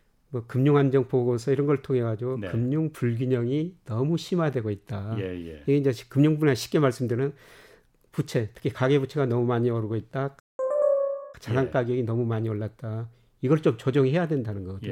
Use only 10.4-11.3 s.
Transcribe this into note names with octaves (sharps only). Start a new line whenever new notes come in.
C5
D5
C#5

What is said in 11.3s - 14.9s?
자산 예. 가격이 너무 많이 올랐다. 이걸 좀 조정해야 된다는 거거든요.